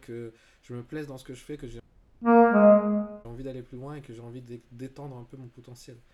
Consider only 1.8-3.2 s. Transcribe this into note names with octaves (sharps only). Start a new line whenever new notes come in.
A#3
G#3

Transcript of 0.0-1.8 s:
que je me plaise dans ce que je fais, que j'ai